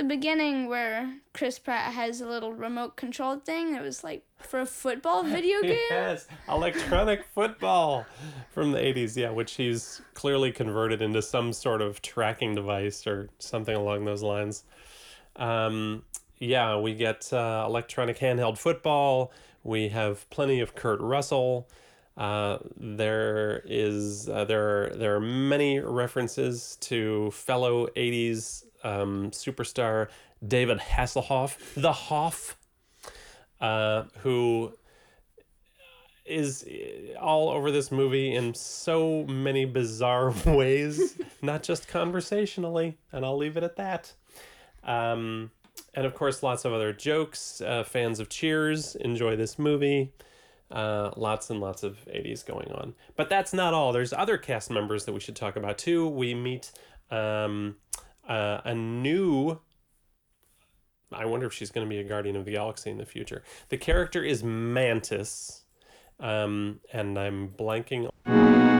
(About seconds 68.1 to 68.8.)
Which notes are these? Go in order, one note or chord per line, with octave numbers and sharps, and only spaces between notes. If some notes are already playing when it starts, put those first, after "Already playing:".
B2 F#3 A#3 D#4 F#4 G#4